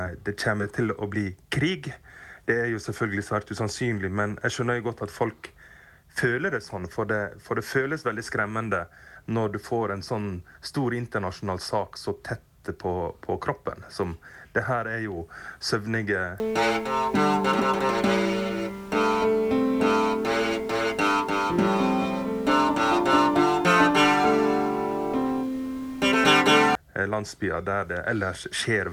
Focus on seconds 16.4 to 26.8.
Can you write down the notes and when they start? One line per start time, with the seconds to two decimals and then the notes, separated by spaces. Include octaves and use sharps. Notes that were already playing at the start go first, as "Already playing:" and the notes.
Already playing: A3
16.55 A2
16.85 C3
17.14 D3 G3
17.44 C3
17.53 A2
17.59 C3 G3
17.73 A2
17.80 C3
17.89 A2
18.03 A2 G3
18.92 G2 A3
19.22 A3
19.51 C4
19.80 G2 A3
20.25 A2
20.69 A2
20.99 G2
21.28 G2
21.50 F3
21.58 A2 G3
21.80 C4
22.02 C4
22.25 A3
22.47 C3 D4
22.68 D4
22.76 A2
22.91 F4
23.05 C3
23.13 D4
23.35 D3 F4
23.65 F3 A3
23.80 D4
23.95 D3 G3
24.24 A3
25.14 C4
26.02 G3 C4
26.13 A3
26.24 D3 G3 C4
26.46 D3 G3 A3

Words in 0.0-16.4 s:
det kommer til å bli krig. Det er jo selvfølgelig svært usannsynlig, men jeg skjønner jo godt at folk føler det sånn. For det, for det føles veldig skremmende når du får en sånn stor internasjonal sak så tett på, på, kroppen. Som, det her er jo søvnige